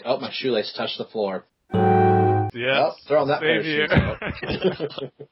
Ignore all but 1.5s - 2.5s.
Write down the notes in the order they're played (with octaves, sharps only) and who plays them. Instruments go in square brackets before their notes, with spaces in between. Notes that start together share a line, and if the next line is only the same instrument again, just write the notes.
[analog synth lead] G#2 [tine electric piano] F#3 A4 [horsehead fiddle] F#4 G5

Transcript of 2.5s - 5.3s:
yeah. Oh, throw on that pair of shoes. here.